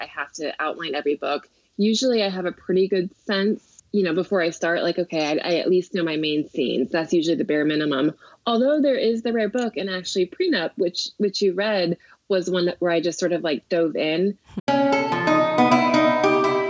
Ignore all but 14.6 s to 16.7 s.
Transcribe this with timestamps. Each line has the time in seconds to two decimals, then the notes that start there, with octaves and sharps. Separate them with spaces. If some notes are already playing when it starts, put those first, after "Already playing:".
14.68 C#4
14.92 A4
15.12 F3
15.27 D#4
15.58 B3
15.71 E4
15.94 D#4
16.23 G4
16.44 E4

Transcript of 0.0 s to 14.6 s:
I have to outline every book. Usually I have a pretty good sense, you know, before I start, like, okay, I, I at least know my main scenes. That's usually the bare minimum. Although there is the rare book and actually prenup, which which you read, was one that where I just sort of like dove in Hmm.